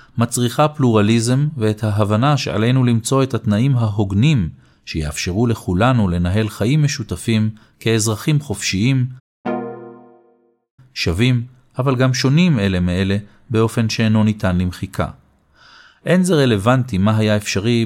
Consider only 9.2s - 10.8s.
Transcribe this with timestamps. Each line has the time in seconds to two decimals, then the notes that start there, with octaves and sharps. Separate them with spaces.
9.45 B2 G#3 B3 F4 A#4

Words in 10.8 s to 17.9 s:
שווים, אבל גם שונים אלה מאלה באופן שאינו ניתן למחיקה. אין זה רלוונטי מה היה אפשרי